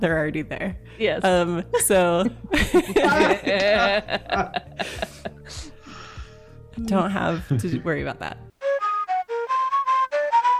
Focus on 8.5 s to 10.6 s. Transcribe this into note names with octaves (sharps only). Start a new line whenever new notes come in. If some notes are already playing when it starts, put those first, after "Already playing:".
C#5
D#6
F#5
A#4
C6
C#6
C6
D5
A#5
B5